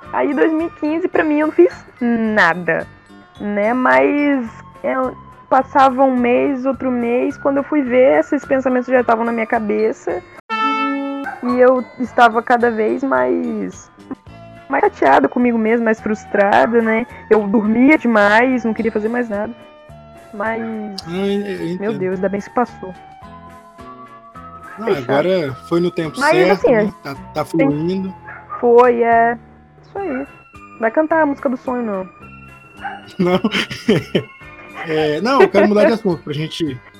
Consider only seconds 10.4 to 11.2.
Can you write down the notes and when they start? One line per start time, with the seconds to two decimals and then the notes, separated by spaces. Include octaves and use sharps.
10.50 A3 A4
10.62 C#4
10.75 C#4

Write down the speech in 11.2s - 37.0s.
e eu estava cada vez mais mais chateada comigo mesma, mais frustrada, né? Eu dormia demais, não queria fazer mais nada. Mas. meu Deus, ainda bem que se passou. Não, agora foi no tempo Mas, certo, assim, né? tá, tá fluindo. Foi, é. Isso aí. Vai cantar a música do sonho, não. Não. é, não, eu quero mudar de assunto pra gente.